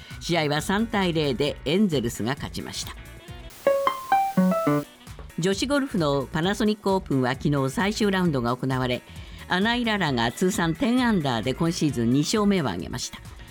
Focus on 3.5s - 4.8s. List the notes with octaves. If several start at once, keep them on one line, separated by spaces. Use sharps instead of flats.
C#5
C6
G5
F#3
E5
D3